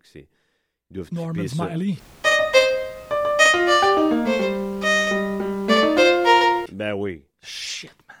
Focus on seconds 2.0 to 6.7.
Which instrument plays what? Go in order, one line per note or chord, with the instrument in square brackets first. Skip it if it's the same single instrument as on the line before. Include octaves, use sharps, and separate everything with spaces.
[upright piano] D5 [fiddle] D#5
[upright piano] D#5
[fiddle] C5
[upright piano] D5
D5
[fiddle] D#5
[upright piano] F4
[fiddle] D5
[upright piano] G4
D#4
A#3
[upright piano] A3 [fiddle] C5
[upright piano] G3
[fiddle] D#5
[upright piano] G3
G3
[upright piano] A3 [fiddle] D5
[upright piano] D#4
[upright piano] F4 [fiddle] C5
[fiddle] A#4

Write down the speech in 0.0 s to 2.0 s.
qui c'est Norman Smiley.